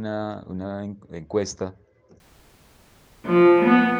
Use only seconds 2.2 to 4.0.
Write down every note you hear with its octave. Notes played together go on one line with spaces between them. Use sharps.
F3
B3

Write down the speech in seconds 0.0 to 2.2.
una, una en- encuesta,